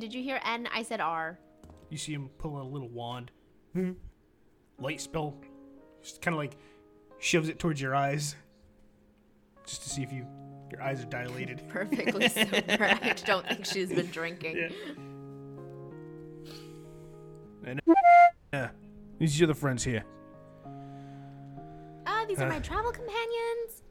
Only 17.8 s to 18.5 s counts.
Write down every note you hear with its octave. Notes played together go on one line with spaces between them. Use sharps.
E4
G5
F5